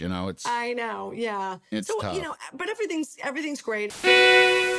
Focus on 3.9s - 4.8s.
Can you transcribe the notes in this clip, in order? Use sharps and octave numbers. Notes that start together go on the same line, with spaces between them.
F#4 B4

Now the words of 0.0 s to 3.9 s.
You know, it's I know, yeah. It's so tough. you know, but everything's everything's great.